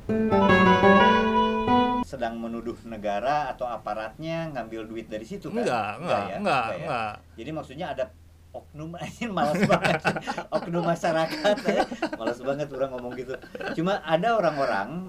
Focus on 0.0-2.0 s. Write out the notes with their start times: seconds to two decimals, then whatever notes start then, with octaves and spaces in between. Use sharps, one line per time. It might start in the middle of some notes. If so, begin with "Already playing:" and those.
0.09 A3
0.31 G3 A4
0.41 B4
0.49 F#3 C#5
0.66 F#3 B4
0.83 G3 C#5
0.95 C#5
1.00 A3 B4
1.34 B4
1.67 B3 B4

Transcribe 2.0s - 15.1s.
sedang menuduh negara atau aparatnya ngambil duit dari situ kan? enggak enggak ya? enggak ya? enggak Jadi maksudnya ada oknum aja malas banget oknum masyarakat ya. malas banget orang ngomong gitu cuma ada orang-orang